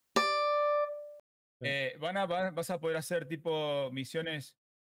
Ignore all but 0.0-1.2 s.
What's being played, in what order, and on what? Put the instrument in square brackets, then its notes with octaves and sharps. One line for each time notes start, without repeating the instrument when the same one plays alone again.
[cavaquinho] D5